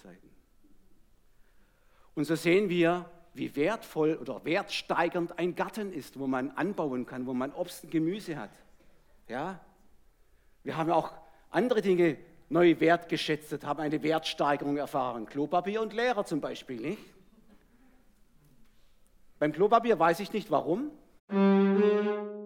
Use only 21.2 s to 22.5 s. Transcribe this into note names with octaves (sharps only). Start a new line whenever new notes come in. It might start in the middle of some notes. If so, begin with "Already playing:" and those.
G3
G#3